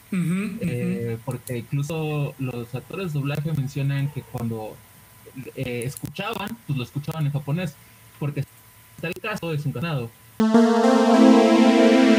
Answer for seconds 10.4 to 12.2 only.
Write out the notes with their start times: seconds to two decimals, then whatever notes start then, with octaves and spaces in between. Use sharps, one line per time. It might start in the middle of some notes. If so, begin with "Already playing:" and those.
Already playing: A3
10.54 A#3
10.83 C4
11.14 E4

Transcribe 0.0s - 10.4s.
Eh, porque incluso los actores de doblaje mencionan que cuando eh, escuchaban, pues lo escuchaban en japonés, porque está el caso de ganado